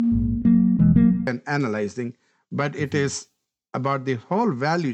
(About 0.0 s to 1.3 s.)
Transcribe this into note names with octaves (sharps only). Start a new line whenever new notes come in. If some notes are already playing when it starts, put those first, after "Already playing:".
Already playing: A#3
A#1 G#2
F#3 A#3
E1 E2 B2 E3 G#3
F#3 A#3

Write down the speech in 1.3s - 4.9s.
and analyzing, but it mm-hmm. about the whole value